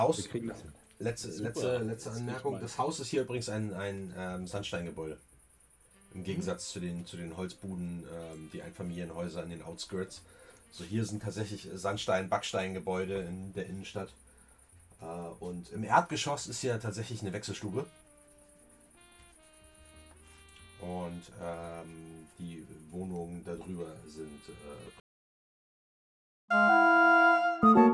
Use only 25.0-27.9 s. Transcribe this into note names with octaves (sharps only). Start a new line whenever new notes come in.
G#3 F5
E4 F#5
A3 D#6
A#3 F#4 C#5 A5